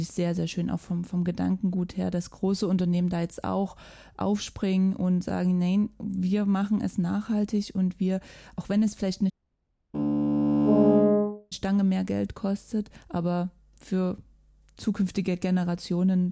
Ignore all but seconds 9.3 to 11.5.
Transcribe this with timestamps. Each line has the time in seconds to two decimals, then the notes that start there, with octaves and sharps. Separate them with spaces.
9.94 D2
10.67 G#3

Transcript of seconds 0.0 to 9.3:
ich sehr, sehr schön, auch vom, vom Gedankengut her, dass große Unternehmen da jetzt auch aufspringen und sagen, nein, wir machen es nachhaltig und wir, auch wenn es vielleicht eine